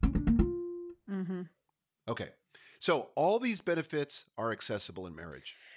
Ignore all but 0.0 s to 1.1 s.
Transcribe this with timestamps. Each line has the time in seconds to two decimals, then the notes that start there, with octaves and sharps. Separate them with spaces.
0.03 C#4
0.15 D4
0.27 A#3
0.39 F4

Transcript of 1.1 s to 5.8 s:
Mm-hmm. Okay, so all these benefits are accessible in marriage.